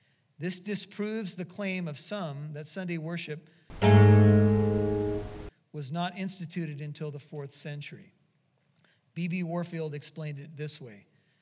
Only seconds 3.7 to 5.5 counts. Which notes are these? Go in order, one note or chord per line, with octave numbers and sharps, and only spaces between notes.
G#2 G#3 A3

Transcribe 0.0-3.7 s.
This disproves the claim of some that Sunday worship